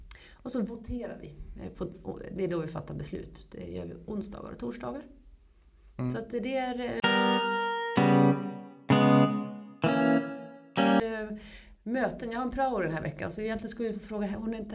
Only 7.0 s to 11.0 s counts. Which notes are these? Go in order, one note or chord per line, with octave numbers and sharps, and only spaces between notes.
G3 B3 A#4
C#3 G3 B3
C#3 G#3 B3
E3 A#3 C#4
G3 A#3 C#4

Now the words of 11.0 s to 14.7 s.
eh, möten. Jag har en prao den här veckan så egentligen skulle vi fråga, hon är inte